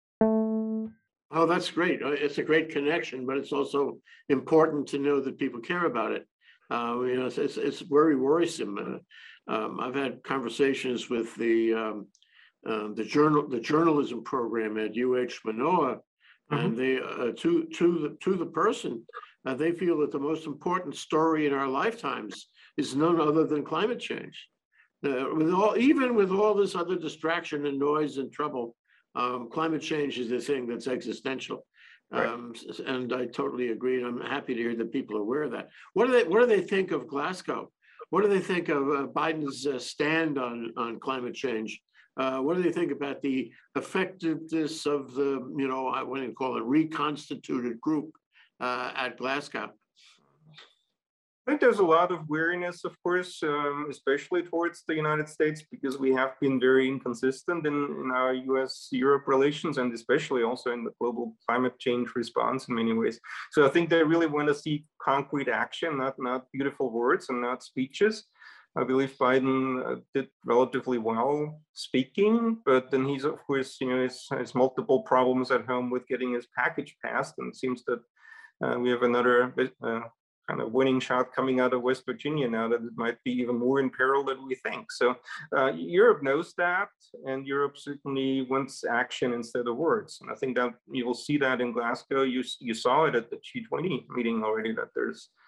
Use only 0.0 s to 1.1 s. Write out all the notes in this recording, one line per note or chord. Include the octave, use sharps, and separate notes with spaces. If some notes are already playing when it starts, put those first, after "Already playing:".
A3